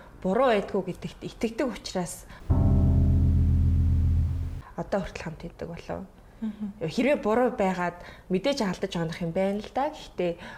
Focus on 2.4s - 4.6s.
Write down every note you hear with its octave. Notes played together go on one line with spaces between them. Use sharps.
E1 G2 C3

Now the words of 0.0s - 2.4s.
буруу байдгүй гэдэгт итгэдэг учраас